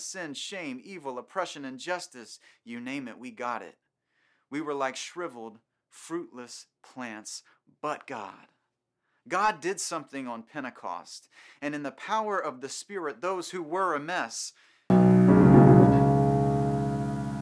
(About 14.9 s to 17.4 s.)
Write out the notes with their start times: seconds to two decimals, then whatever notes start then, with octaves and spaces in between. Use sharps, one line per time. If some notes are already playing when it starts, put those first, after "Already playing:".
Already playing: B1 B2
15.28 C#2 C#3
15.41 C#2 C#3
15.54 B1 B2
15.66 B1 B2
15.79 C#2 C#3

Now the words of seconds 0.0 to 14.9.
Sin, shame, evil, oppression, injustice you name it, we got it. We were like shriveled, fruitless plants, but God. God did something on Pentecost, and in the power of the Spirit, those who were a mess